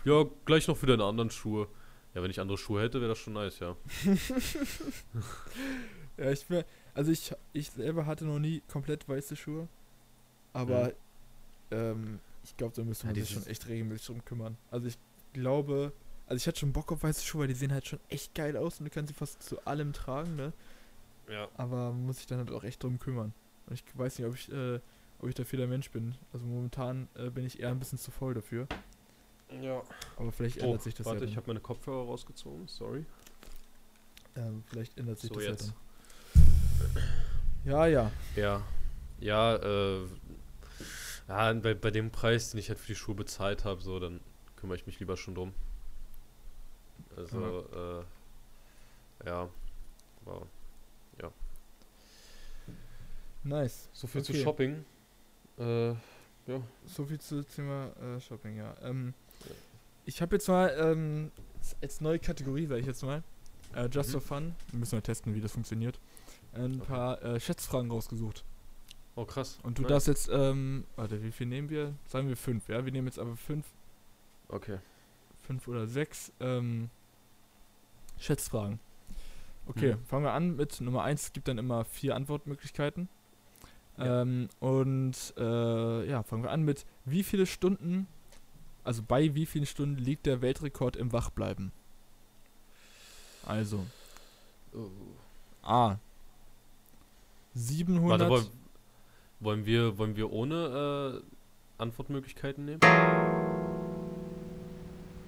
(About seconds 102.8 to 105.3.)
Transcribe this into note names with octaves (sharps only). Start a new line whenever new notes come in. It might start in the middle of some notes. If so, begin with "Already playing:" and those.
E3 F#3 A3 F4 G#4 A#4